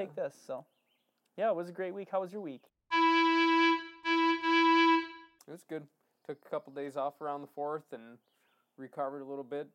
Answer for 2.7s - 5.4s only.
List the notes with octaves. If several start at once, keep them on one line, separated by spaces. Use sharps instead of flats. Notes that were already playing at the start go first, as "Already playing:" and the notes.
E4
E4
E4